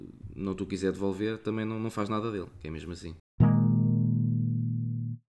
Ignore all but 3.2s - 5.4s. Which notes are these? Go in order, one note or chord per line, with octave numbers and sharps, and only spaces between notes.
A#2 D#3 G#3 A#3